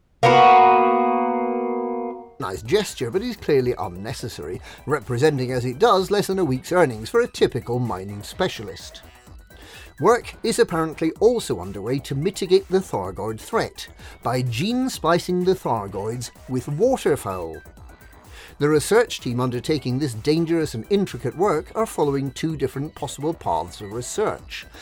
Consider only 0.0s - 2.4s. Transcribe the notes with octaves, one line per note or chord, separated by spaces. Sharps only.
A#3 B3 F#4